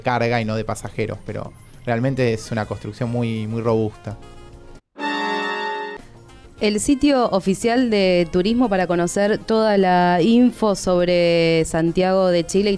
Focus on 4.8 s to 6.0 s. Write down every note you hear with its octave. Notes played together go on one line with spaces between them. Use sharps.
F#3 G#3 D4 A5 A#5